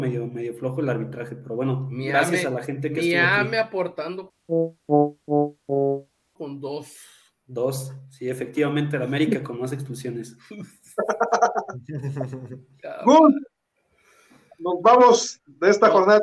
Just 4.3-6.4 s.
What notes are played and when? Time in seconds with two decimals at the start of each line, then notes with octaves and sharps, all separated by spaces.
4.50 E3
4.90 D3
5.30 D3
5.69 C#3